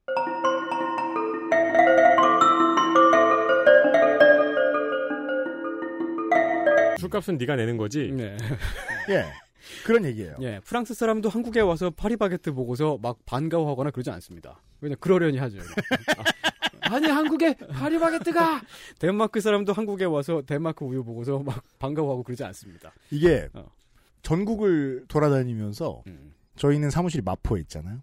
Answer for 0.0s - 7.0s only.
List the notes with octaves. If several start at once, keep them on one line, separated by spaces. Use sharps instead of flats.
C5
A#5
E4
C5 C6
E4
A#5
E4
E4 A#5
A4
E4
E4 E5
E4
E5
F5
C5
E5
E4 F5
C6
A4 D6
E4 E6
E4
E4 C6
C5 D6
A4 E5
A4
C5
C5 D5
D4
E5
A4
D4 D5
A4
C5
A4
C5
D4
C5
E4
A4
E4
E4
A4
F5
E4 E5
E4
A4 D5
E5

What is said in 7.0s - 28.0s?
술값은 네가 내는 거지. 네. 예. 그런 얘기예요. 예. 프랑스 사람도 한국에 와서 파리바게트 보고서 막 반가워하거나 그러지 않습니다. 그냥 그러려니 하죠. 아니 한국에 파리바게트가 덴마크 사람도 한국에 와서 덴마크 우유 보고서 막 반가워하고 그러지 않습니다. 이게 어. 전국을 돌아다니면서 음. 저희는 사무실이 마포에 있잖아요.